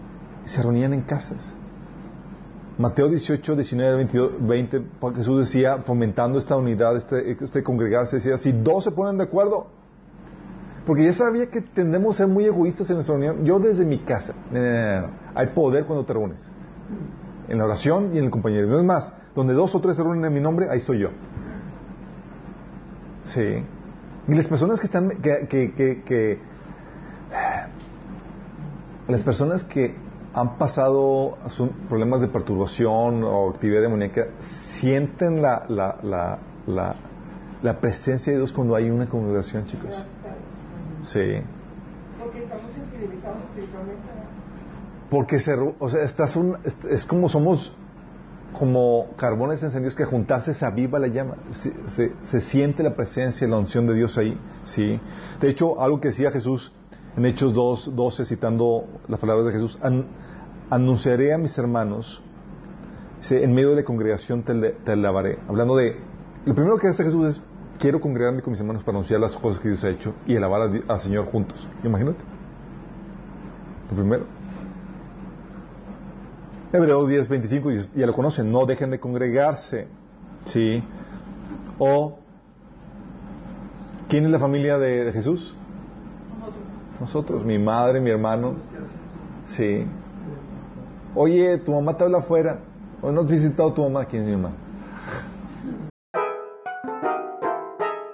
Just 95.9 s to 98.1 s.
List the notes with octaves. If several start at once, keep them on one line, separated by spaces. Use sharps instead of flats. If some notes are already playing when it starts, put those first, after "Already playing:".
G#4 A4 B4 D#5 E5 G5
F#5
C4 A4
D#4 F#4 G4 A#4 D#5 F5
E4 F4 G4 A4 A#4 C5
G#4 A4 D#5 E5 A#5